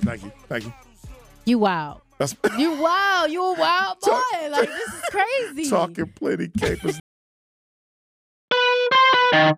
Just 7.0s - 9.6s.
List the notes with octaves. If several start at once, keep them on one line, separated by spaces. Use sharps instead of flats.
B4
C5 C6
B4
D#3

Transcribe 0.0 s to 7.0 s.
Thank you. Thank you. You wild. That's You wild. You a wild boy. Talk- like this is crazy. talking plenty capers.